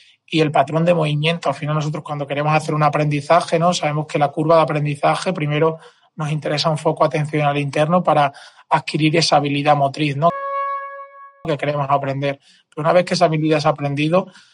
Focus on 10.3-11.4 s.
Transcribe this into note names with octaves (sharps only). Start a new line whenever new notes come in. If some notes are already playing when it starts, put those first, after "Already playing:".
Already playing: C#5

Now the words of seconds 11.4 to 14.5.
Que queremos aprender. Pero una vez que esa habilidad es aprendido